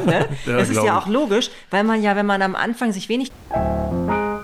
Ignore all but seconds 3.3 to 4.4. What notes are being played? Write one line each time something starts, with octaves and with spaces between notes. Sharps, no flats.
D1 E5 G5 G#5
F2
G#3 A#5 D#6 F#6 D7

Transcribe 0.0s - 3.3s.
Ne? ja, das ist ja auch logisch, weil man ja, wenn man am Anfang sich wenig